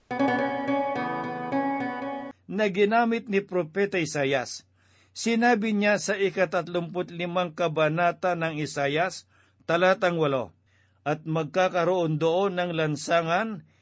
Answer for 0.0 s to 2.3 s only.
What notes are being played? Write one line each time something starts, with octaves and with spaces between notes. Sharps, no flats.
B3
C#4
B3
C#4
C#4
C#3 E3 A3 B3
B3
C#4
B3
C#4